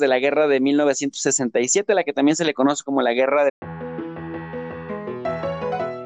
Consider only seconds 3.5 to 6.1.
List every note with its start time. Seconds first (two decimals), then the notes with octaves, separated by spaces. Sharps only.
3.62 E2
3.81 B3
3.98 E3
4.16 E2
4.34 E2
4.53 B3
4.71 E2
4.89 G#3
5.07 B2
5.25 E2 E5
5.43 E2 C#5
5.61 G#3 B4
5.72 F#5
5.79 B2 E5